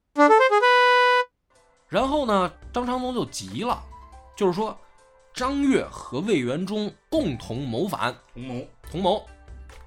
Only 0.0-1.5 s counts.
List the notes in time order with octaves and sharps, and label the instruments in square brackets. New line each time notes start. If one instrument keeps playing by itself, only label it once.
[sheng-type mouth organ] D4
A4
C5
G#4
B4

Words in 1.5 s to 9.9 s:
然后呢，张昌宗就急了，就是说张悦和魏元忠共同谋反，同谋，同谋。